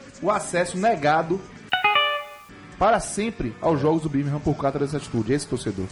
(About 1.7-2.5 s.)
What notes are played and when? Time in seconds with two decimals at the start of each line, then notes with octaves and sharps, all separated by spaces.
1.73 F#5
1.84 G#4
1.95 D5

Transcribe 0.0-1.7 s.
o acesso negado